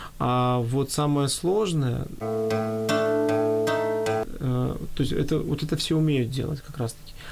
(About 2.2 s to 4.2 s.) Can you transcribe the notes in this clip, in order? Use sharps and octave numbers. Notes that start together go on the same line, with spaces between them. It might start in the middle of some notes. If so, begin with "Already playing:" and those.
Already playing: A2 A#3
A2
A3 D4
A2
A3 D#4
A2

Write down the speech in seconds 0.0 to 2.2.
А вот самое сложное,